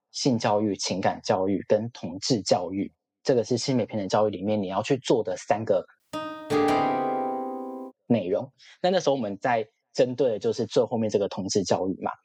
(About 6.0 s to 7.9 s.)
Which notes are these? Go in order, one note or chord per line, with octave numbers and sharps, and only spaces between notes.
D#4
D3 A#3 G4 G#4
B3 C4 E4 D#5 F5 G5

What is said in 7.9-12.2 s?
内容。那那时候我们在针对的就是最后面这个同志教育嘛。